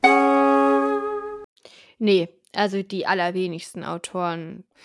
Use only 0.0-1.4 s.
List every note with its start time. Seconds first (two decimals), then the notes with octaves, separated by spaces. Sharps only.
0.04 C#4 G#4 F#5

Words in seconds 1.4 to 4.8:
Nee, also die allerwenigsten Autoren.